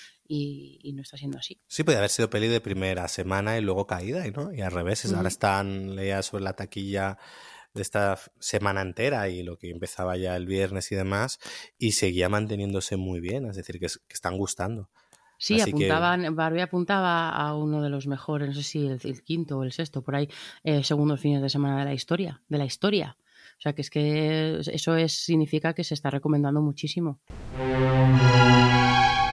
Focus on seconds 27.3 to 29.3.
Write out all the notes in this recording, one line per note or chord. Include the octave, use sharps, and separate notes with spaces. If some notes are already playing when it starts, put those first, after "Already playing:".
C3
B2 G#5 B5 F6
G5 G#5 C#6